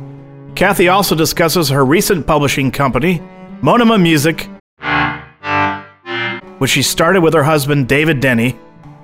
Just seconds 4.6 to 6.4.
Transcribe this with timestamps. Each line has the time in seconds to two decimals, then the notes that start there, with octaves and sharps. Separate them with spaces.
4.80 D2 C3 D#3 A#3 D4
5.42 G2 D3 G3 D4 G4
6.05 A#2 G3 C4 F4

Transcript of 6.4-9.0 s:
which she started with her husband David Denny